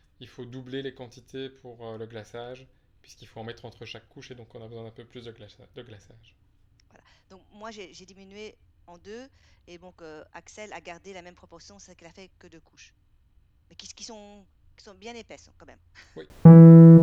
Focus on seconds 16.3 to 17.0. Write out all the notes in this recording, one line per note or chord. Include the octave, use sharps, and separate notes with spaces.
E3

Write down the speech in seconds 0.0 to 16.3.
il faut doubler les quantités pour le glaçage, puisqu'il faut en mettre entre chaque couche, et donc on a besoin d'un peu plus de, glaça- de glaçage. Donc moi, j'ai diminué en deux, et donc euh, Axel a gardé la même proportion, c'est qu'il a fait que deux couches. Mais qui, qui sont, qui sont bien épaisses quand même.